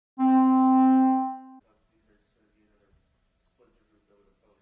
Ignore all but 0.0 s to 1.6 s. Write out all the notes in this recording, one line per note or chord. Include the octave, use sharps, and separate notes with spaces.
C4